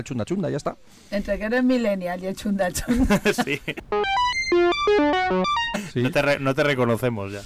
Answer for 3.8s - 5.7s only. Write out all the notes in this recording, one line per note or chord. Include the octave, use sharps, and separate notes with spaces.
G#3
G5
B5
C7
F4
D6
G#4
D4
F#4
F#3
D6
A#5